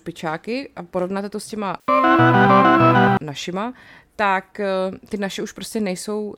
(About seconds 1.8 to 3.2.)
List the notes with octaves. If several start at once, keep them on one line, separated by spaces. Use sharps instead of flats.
C4 D5
E4 F#5
B2 F#5
G3 F#5
C4 D5
E4 F#5
B2 E5
G3 F#5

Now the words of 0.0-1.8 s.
špičáky a porovnáte to s těma